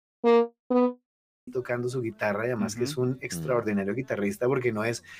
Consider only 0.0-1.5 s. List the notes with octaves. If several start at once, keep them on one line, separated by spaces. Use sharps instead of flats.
A#3
B3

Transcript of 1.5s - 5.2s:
tocando su guitarra y además que es un extraordinario guitarrista porque no es,